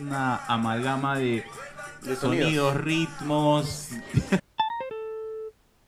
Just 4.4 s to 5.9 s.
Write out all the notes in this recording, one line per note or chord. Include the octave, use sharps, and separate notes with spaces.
A5
A#5
C5
A4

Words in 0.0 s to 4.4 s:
una amalgama de, De sonidos, sonidos. ritmos.